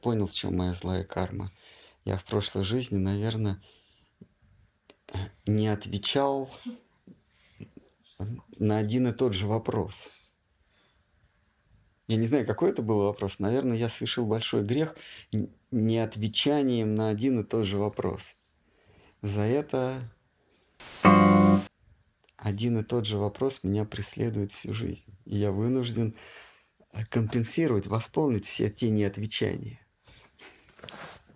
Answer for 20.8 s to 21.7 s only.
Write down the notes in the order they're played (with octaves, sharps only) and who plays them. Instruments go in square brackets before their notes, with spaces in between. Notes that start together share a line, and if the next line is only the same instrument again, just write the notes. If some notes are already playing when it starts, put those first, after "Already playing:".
[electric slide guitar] G2 F3 F#4